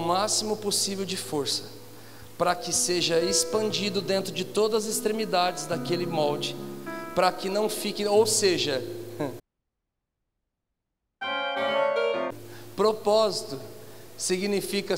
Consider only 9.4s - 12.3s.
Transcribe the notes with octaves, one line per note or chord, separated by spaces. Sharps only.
C#4 C5 F5 G5
D3 A3 C#4 D4 G4
D4 C#5 E5 C#6
A#4
C3 F3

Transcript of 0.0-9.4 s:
máximo possível de força, para que seja expandido dentro de todas as extremidades daquele molde, para que não fique, ou seja,